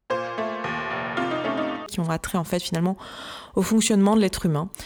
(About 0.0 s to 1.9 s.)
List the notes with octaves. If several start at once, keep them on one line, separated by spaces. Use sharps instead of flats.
A#2 C5
A3
D#2
F1
C3 F4
D#4
A3 C#4
D#4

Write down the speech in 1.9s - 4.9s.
qui ont attrait en fait finalement au fonctionnement de l'être humain,